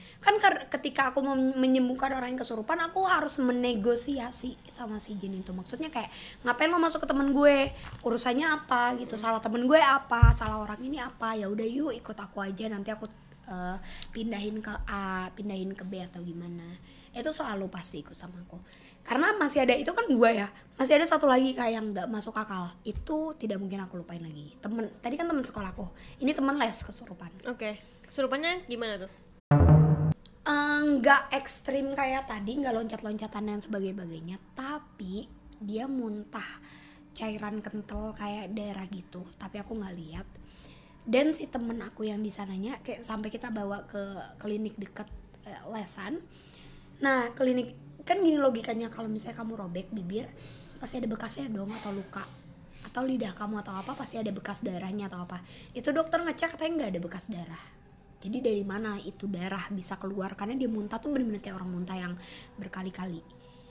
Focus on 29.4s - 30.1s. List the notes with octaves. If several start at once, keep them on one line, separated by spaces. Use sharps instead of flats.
D3
F2
D#3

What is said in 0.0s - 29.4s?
Kan. Kar- ketika aku mem- menyembuhkan orang yang kesurupan Aku harus menegosiasi sama si jin itu. Maksudnya kayak ngapain lo masuk ke temen gue? Urusannya apa gitu? Salah temen gue apa? Salah orang ini apa? Ya udah yuk ikut aku aja. Nanti aku eh, pindahin ke A Pindahin ke B atau gimana Itu selalu pasti ikut sama aku. Karena masih ada, itu kan gue ya. Masih ada satu lagi kayak yang gak masuk akal. Itu tidak mungkin aku lupain lagi. Temen, tadi kan temen sekolahku Ini temen les kesurupan. Oke, kesurupannya gimana tuh?